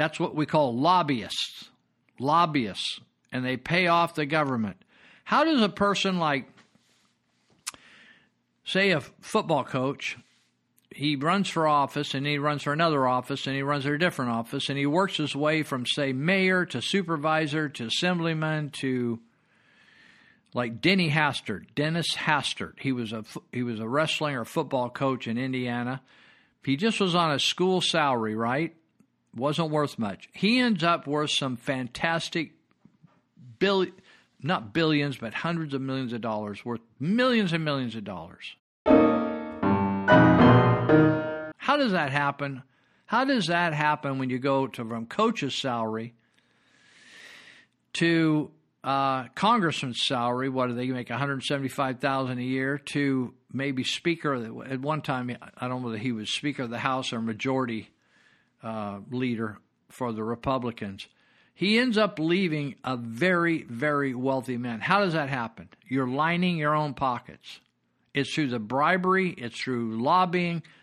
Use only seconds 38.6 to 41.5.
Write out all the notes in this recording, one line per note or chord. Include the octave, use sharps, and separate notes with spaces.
A#3 C#4 D#4 A4
G2
F2 G#2 D#5 B5 F#6
A#1 B2 B4 C6
D#3